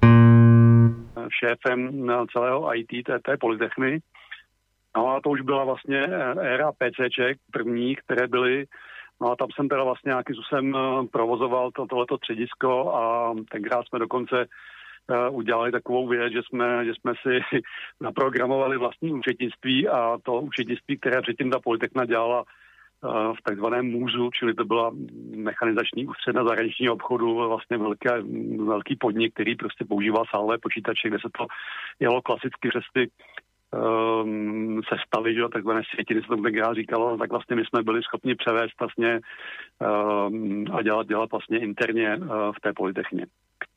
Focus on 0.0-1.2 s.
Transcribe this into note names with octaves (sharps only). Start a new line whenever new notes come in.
A#2